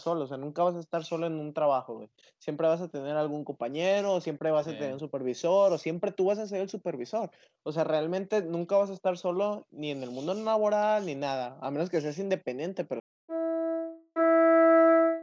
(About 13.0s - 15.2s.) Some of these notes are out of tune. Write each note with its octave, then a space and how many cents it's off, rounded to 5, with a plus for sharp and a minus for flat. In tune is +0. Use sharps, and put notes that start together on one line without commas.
E4 -10
E4 -5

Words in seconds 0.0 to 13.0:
solo, o sea, nunca vas a estar solo en un trabajo, güey. Siempre vas a tener algún compañero, o siempre vas a tener un supervisor, o siempre tú vas a ser el supervisor. O sea, realmente nunca vas a estar solo ni en el mundo laboral ni nada, a menos que seas independiente, pero